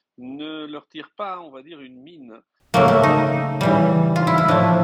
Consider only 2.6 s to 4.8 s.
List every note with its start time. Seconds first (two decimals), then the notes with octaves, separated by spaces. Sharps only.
2.74 C#3 F#3 A3 A#3
2.88 A3
3.03 D#4
3.61 C#3 E3 G3
4.16 F4
4.27 E4
4.38 E4
4.48 A2 F3 A3 D4